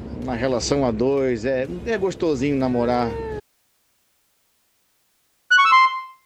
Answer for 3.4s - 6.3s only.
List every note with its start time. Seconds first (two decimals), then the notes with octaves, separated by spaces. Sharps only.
5.51 F#6
5.58 C#6
5.65 E6
5.72 C6